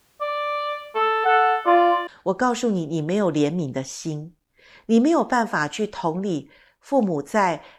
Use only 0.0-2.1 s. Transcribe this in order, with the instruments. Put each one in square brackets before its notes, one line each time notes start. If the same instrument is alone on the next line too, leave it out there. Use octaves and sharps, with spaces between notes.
[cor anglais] D5
A4
[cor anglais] A4 [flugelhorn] F#5
[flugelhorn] F4 [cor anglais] D5